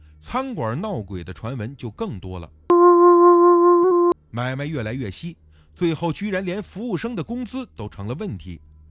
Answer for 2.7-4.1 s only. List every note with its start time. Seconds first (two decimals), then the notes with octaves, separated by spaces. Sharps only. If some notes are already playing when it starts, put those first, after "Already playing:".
Already playing: F4
3.84 F#4
3.91 F4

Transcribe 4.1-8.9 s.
买卖越来越稀，最后居然连服务生的工资都成了问题。